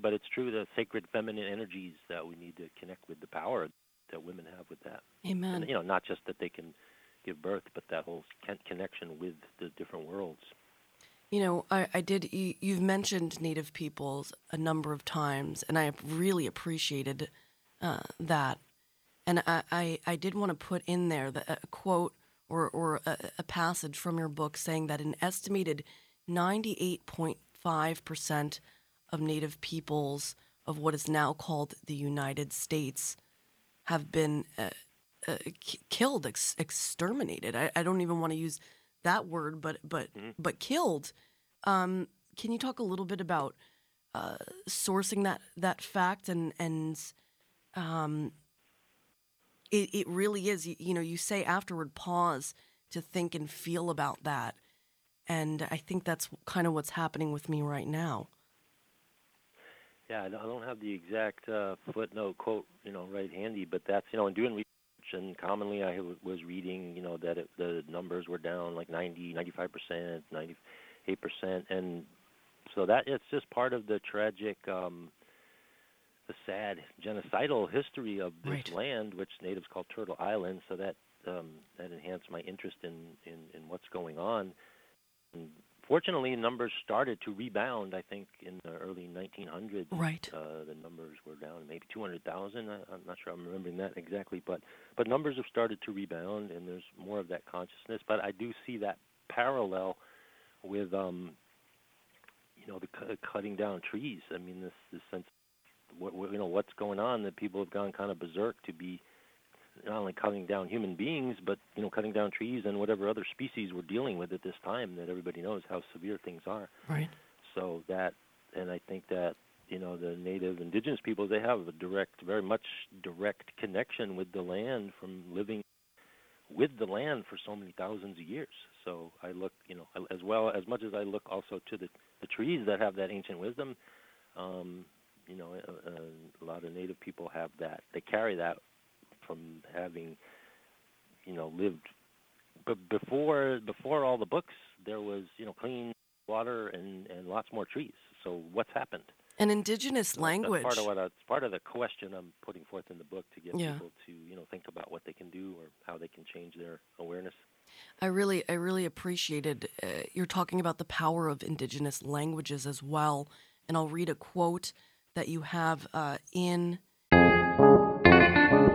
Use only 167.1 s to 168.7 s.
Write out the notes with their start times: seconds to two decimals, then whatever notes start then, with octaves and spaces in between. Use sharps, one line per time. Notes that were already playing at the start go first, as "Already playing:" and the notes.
167.12 F2 G#4
167.59 C#3 G#3 D4 G#4
168.05 F2 F4
168.12 F#4
168.20 F4
168.36 D4
168.51 C#3 G#3 D4 G#4